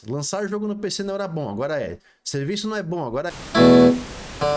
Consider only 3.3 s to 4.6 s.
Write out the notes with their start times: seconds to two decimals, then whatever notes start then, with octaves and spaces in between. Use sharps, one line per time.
3.55 E2 B2 A3 E4
4.41 D3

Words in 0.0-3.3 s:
Lançar jogo no PC não era bom, agora é. Serviço não é bom, agora